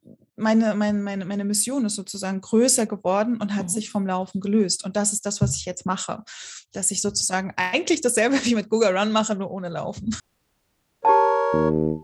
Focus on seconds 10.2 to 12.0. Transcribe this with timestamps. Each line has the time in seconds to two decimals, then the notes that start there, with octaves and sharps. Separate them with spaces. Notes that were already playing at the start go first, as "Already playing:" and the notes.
11.05 G4 A#4 C#5 A5
11.53 D#2